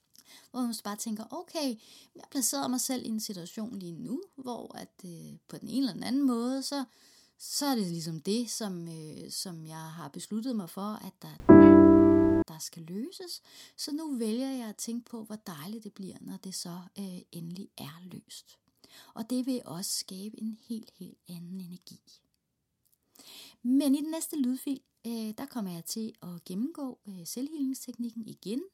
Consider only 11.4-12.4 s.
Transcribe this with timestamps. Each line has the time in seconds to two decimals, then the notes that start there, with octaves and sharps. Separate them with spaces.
11.49 G2 G3 E4